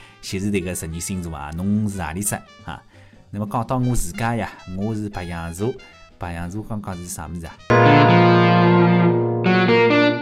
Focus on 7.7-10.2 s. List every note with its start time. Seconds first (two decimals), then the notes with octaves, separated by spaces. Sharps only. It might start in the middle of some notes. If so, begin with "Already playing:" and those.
Already playing: A#2 G#3 B3 F4
7.86 D3
8.09 F3
9.46 F#3
9.69 A#3
9.90 D4